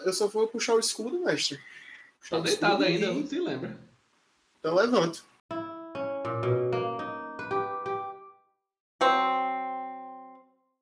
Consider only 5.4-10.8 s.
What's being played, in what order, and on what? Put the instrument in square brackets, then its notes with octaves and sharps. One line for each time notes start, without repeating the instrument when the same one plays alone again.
[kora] E4
C#4
A#2
B2
A#3
D#4
B4
G4
G4
[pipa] F#3 C4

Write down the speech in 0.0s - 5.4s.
Eu só vou puxar o escudo, mestre. Tá deitado ainda, não se lembra. Então eu levanto.